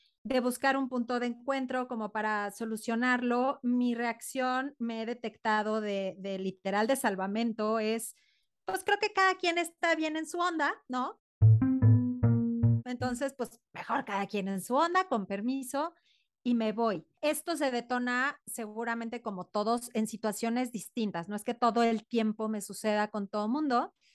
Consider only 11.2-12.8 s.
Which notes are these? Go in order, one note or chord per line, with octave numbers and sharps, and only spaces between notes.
A2
C4
A2 B3
A#2 A#3
A#2